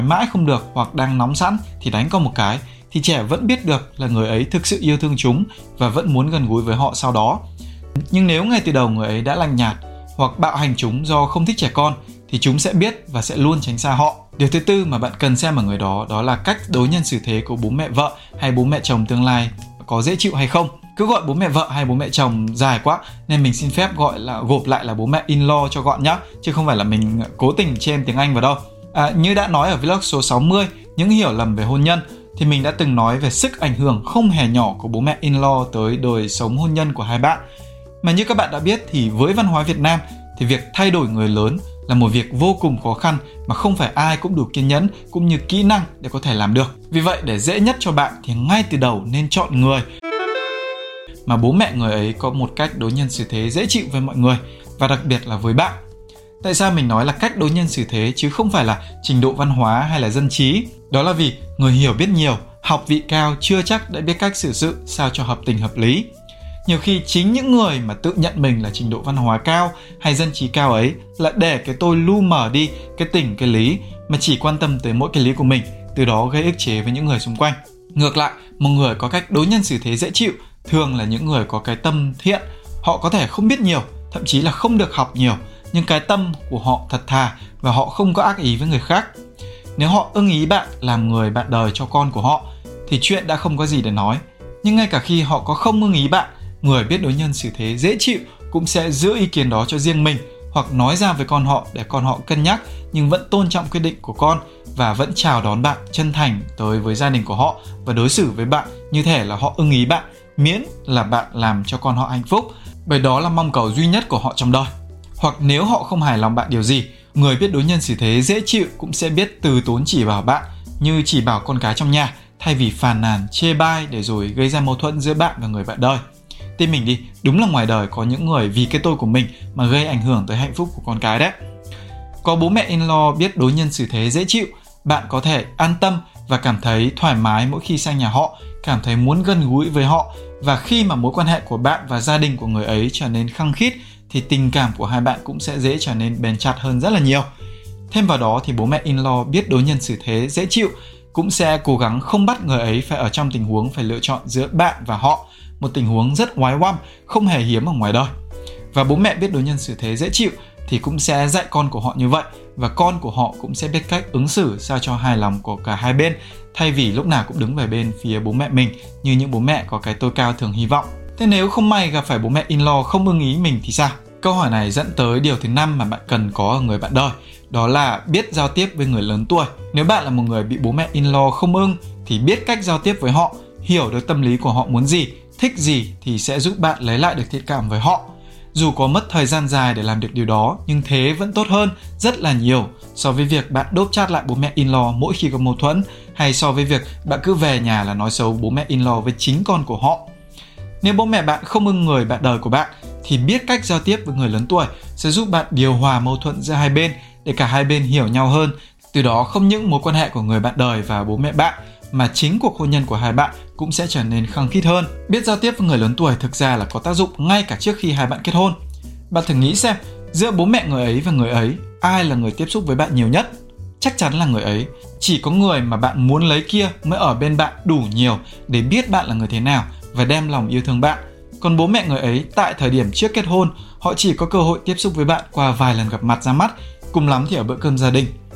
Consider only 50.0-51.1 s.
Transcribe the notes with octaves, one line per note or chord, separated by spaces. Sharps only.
E4
A4
F#4
A4
C5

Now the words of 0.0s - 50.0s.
mãi không được hoặc đang nóng sẵn thì đánh con một cái, thì trẻ vẫn biết được là người ấy thực sự yêu thương chúng và vẫn muốn gần gũi với họ sau đó nhưng nếu ngay từ đầu người ấy đã lành nhạt hoặc bạo hành chúng do không thích trẻ con thì chúng sẽ biết và sẽ luôn tránh xa họ. Điều thứ tư mà bạn cần xem ở người đó đó là cách đối nhân xử thế của bố mẹ vợ hay bố mẹ chồng tương lai có dễ chịu hay không. Cứ gọi bố mẹ vợ hay bố mẹ chồng dài quá nên mình xin phép gọi là gộp lại là bố mẹ in-law cho gọn nhá, chứ không phải là mình cố tình chêm tiếng Anh vào đâu. À, như đã nói ở vlog số 60, những hiểu lầm về hôn nhân thì mình đã từng nói về sức ảnh hưởng không hề nhỏ của bố mẹ in-law tới đời sống hôn nhân của hai bạn mà như các bạn đã biết thì với văn hóa Việt Nam thì việc thay đổi người lớn là một việc vô cùng khó khăn mà không phải ai cũng đủ kiên nhẫn cũng như kỹ năng để có thể làm được. Vì vậy để dễ nhất cho bạn thì ngay từ đầu nên chọn người